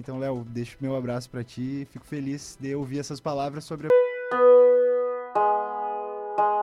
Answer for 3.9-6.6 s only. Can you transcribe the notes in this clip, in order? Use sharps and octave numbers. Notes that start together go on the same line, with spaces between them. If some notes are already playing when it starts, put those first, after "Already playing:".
Already playing: B4
B3
G#3
G#3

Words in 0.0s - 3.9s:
Então, Léo, deixo meu abraço para ti, fico feliz de ouvir essas palavras sobre a